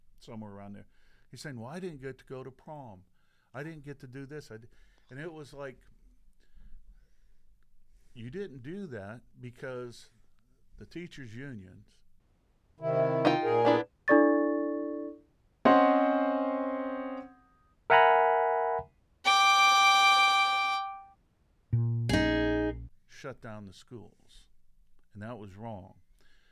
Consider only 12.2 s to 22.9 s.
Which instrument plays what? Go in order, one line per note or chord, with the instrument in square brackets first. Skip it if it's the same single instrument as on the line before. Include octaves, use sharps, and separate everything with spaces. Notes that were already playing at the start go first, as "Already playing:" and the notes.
[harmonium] C3 D#3 E4
[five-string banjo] D#4 F4 G5
[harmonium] A#2 G#4 A#4
[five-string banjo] B3 D4 E4
[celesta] D4 E4 A4 D5 C#6 A6
[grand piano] C4 C#4 C5 D#5 F#5 C6
[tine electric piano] A#4 E5 F#5 G#5 A#5 B5
[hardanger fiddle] G5 D6
[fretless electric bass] A#2
[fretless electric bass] A#1 A#3 C#4 [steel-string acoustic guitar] D#4 G#4